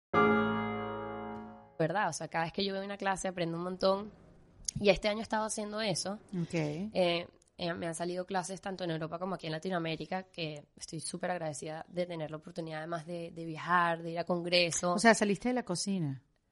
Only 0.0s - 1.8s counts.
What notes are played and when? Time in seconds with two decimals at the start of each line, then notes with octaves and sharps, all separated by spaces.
0.13 A1 G#4 D6 F6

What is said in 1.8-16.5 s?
verdad. O sea, cada vez que yo veo una clase aprendo un montón. Y este año he estado haciendo eso. Okay. Eh, eh, me han salido clases tanto en Europa como aquí en Latinoamérica, que estoy súper agradecida de tener la oportunidad además de, de, viajar, de ir a congresos. O sea, saliste de la cocina.